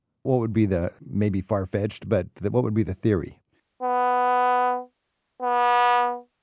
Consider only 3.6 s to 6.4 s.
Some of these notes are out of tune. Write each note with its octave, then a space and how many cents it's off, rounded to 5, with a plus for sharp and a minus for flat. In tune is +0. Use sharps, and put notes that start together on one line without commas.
B3 +10
B3 -25